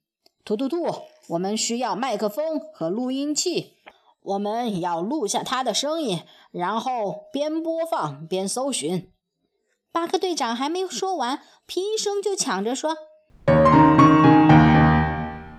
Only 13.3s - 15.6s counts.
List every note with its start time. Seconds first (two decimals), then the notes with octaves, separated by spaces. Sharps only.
13.48 D#2 C#5
13.65 C6
13.72 D#3 A#5
13.98 D#3 C#6
14.24 D#3 G#5
14.49 D#2 G5
14.74 D#2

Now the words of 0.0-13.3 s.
突突突，我们需要麦克风和录音器，我们要录下它的声音，然后边播放边搜寻。巴克队长还没说完，皮医生就抢着说。